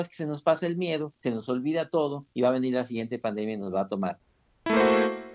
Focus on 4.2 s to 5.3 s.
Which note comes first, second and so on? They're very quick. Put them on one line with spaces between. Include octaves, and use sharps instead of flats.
E4 A3 A#3 C5 F#4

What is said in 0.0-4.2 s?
vez que se nos pasa el miedo, se nos olvida todo y va a venir la siguiente pandemia y nos va a tomar